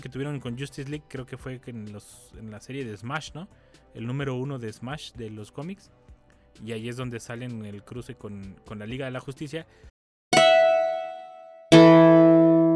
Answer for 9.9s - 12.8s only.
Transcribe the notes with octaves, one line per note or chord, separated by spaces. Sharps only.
E5 F#5
E3 A4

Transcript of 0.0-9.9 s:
que tuvieron con Justice League creo que fue en, los, en la serie de Smash, ¿no? El número uno de Smash de los cómics. Y ahí es donde salen el cruce con, con la Liga de la Justicia,